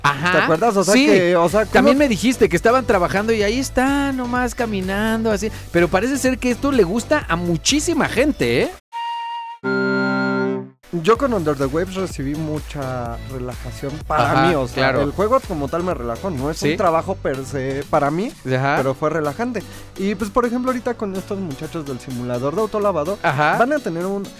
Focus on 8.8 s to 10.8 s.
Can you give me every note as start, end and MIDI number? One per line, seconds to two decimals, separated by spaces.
8.93 9.52 82
9.65 10.68 48
9.65 10.65 55
9.65 10.42 89